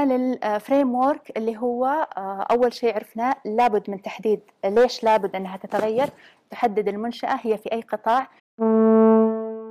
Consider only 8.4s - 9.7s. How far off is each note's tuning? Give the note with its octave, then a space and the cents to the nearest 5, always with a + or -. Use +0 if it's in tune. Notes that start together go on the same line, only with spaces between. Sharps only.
A3 +15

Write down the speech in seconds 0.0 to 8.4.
لل framework اللي هو آه، أول شيء عرفناه لابد من تحديد ليش لابد أنها تتغير. تحدد المنشأة هي في أي قطاع